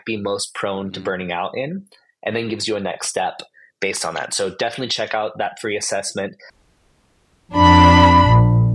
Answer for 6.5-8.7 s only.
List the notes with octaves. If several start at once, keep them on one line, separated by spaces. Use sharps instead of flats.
F2 D4 B5
A#1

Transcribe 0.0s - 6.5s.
be most prone to mm-hmm. burning out in and then gives you a next step based on that. So definitely check out that free assessment.